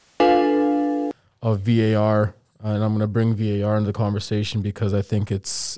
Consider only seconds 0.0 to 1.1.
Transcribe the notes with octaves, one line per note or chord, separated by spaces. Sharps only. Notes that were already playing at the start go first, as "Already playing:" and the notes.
D4 F4 A4 B4 F5 G#5